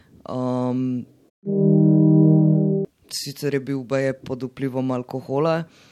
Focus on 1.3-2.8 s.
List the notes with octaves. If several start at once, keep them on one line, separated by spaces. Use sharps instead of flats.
D#3 G3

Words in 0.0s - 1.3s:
Um,